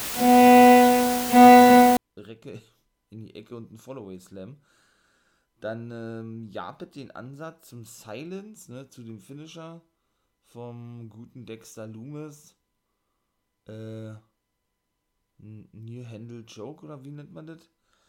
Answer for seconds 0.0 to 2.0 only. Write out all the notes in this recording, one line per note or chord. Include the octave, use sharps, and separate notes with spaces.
B3
B3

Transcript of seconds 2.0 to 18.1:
Recke in die Ecke und ein Followaway Slam. Dann ähm, Japet den Ansatz zum Silence, ne, zu dem Finisher vom guten Dexter Loomis. Äh, New Handle Joke oder wie nennt man das?